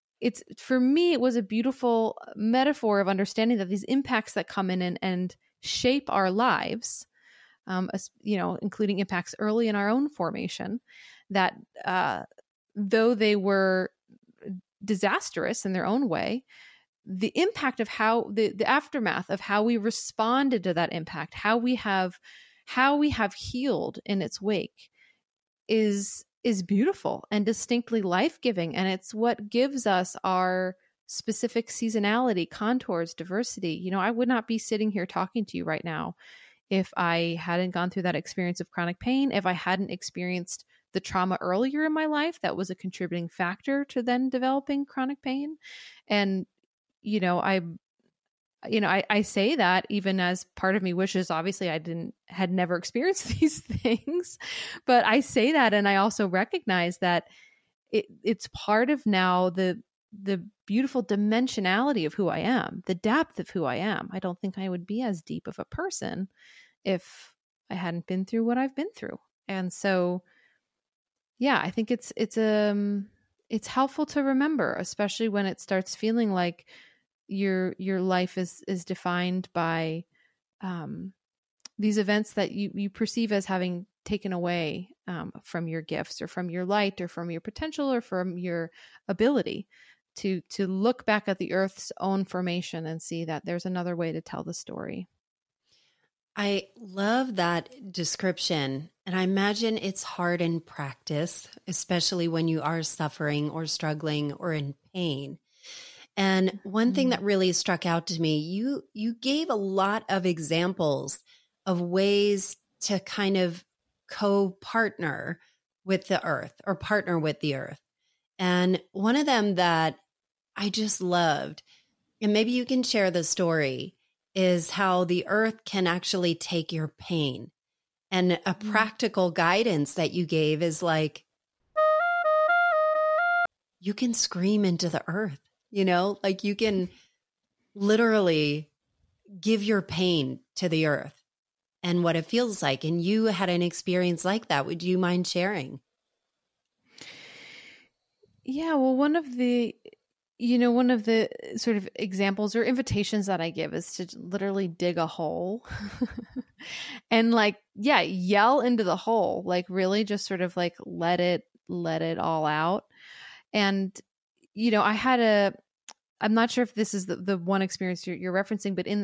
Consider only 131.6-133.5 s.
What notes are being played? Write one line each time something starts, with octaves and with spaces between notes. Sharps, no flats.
D#5
F5
D#5
F5
D#5
D#5
F5